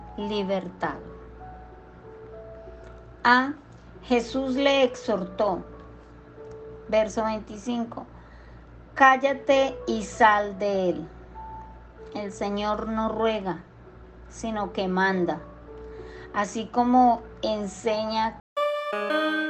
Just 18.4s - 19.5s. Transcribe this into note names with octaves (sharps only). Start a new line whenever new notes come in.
D5
G#3
D#4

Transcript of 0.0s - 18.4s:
libertado. A. Jesús le exhortó. Verso 25. Cállate y sal de él. El Señor no ruega, sino que manda. Así como enseña